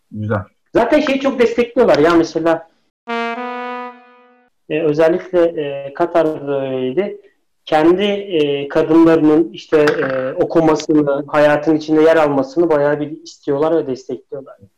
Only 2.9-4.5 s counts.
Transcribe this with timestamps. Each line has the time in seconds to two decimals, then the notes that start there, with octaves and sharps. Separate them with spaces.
3.08 A#3
3.36 B3